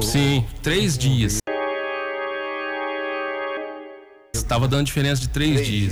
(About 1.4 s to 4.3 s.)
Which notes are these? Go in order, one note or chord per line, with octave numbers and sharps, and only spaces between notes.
D#4 G4 G#4 C#5